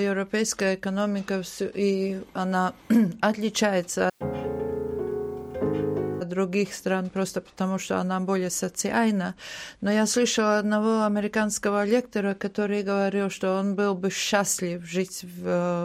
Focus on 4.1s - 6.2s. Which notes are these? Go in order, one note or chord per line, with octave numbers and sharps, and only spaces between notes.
E2 C#3 G#3 C#4 C5
A4
A4
G#4
G#4
F#4
G#4
C5
G#2 D#3 G#3 C4 A4
G#4
F#4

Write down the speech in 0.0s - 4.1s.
европейская экономика и она отличается